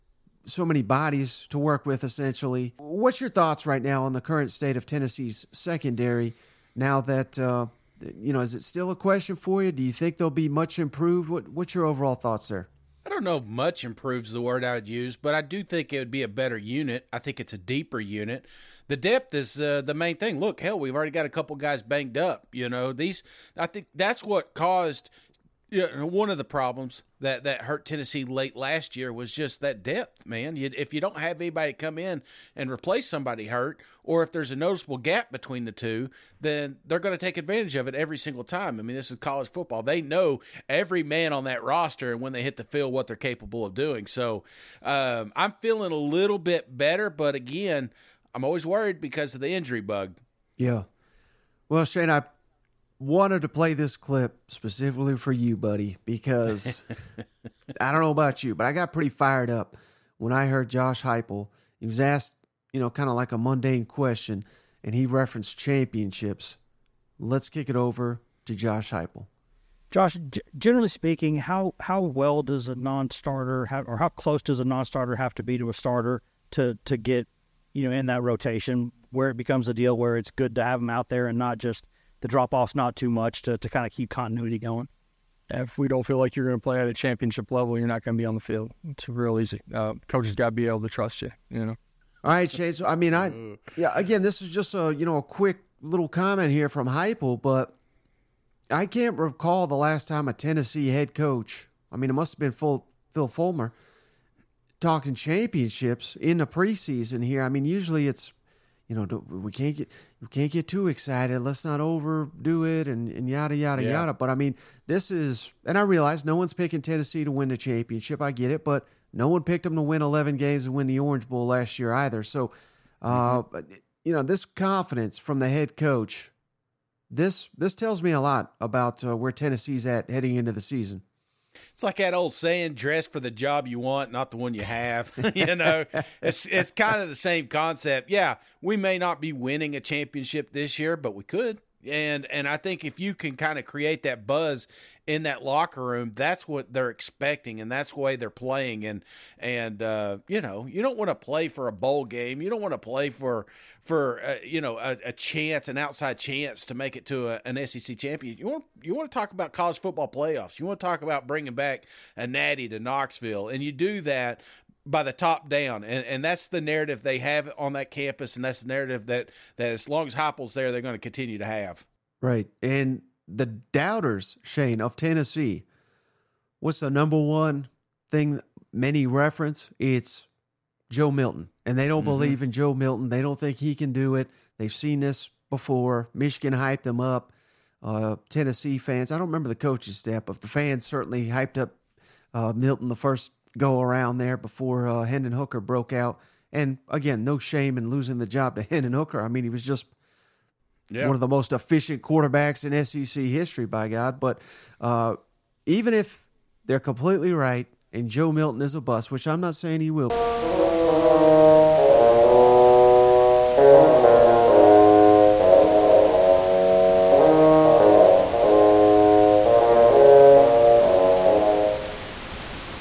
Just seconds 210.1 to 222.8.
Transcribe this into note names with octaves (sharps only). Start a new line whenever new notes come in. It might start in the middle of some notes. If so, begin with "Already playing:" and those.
Already playing: A#3
E3
F#3
E3
D#3
E3
D#3
C#3
A#2
A#2
A#2
B2
C#3
D#3
B2
A#2
A#2
G#2
F#2
G#2
G#2
F#2
G#2
F#2
F#2
C#3
D#3
A#2
G#2
F#2
A#2
G#2
A#2
A#2
A#2
C#3
A#2
F#2
F#2
F#2
G#2
G#2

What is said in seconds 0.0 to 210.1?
so many bodies to work with, essentially, what's your thoughts right now on the current state of Tennessee's secondary? Now that uh, you know, is it still a question for you? Do you think they'll be much improved? What What's your overall thoughts there? I don't know much improves the word I would use, but I do think it would be a better unit. I think it's a deeper unit. The depth is uh, the main thing. Look, hell, we've already got a couple guys banged up. You know, these. I think that's what caused. Yeah, one of the problems that, that hurt Tennessee late last year was just that depth, man. You, if you don't have anybody come in and replace somebody hurt, or if there's a noticeable gap between the two, then they're going to take advantage of it every single time. I mean, this is college football. They know every man on that roster and when they hit the field what they're capable of doing. So um, I'm feeling a little bit better, but again, I'm always worried because of the injury bug. Yeah. Well, Shane, I wanted to play this clip specifically for you, buddy, because I don't know about you, but I got pretty fired up when I heard Josh Heupel. He was asked, you know, kind of like a mundane question, and he referenced championships. Let's kick it over to Josh Heupel. Josh, generally speaking, how how well does a non-starter have, or how close does a non-starter have to be to a starter to to get, you know, in that rotation where it becomes a deal where it's good to have them out there and not just the drop off's not too much to, to kind of keep continuity going. if we don't feel like you're going to play at a championship level, you're not going to be on the field. It's real easy. Uh, coaches got to be able to trust you. You know. All right, Shane. So I mean, I yeah. Again, this is just a you know a quick little comment here from Heupel, but I can't recall the last time a Tennessee head coach. I mean, it must have been full, Phil Fulmer talking championships in the preseason here. I mean, usually it's you know we can't get we can't get too excited. Let's not overdo it and, and yada yada Yeah. yada. But I mean, this is and I realize no one's picking Tennessee to win the championship. I get it, but no one picked them to win 11 games and win the Orange Bowl last year either. So, uh, you know, this confidence from the head coach, this this tells me a lot about uh, where Tennessee's at heading into the season. It's like that old saying, dress for the job you want, not the one you have. you know, it's it's kind of the same concept. Yeah, we may not be winning a championship this year, but we could. And and I think if you can kind of create that buzz in that locker room, that's what they're expecting, and that's the way they're playing. And and uh, you know, you don't want to play for a bowl game. You don't want to play for for uh, you know a, a chance, an outside chance to make it to a, an SEC champion. You want you want to talk about college football playoffs. You want to talk about bringing back a natty to Knoxville, and you do that by the top down, and and that's the narrative they have on that campus, and that's the narrative that that as long as Heupel's there, they're going to continue to have. Right. And the doubters, Shane, of Tennessee, what's the number one thing many reference? It's Joe Milton, and they don't believe in Joe Milton. They don't think he can do it. They've seen this before. Michigan hyped them up. Uh, Tennessee fans, I don't remember the coach's step, but the fans certainly hyped up uh, Milton the first go around there before uh, Hendon Hooker broke out. And again, no shame in losing the job to Hendon Hooker. I mean, he was just one of the most efficient quarterbacks in SEC history, by God. But uh, even if they're completely right and Joe Milton is a bust, which I'm not saying he will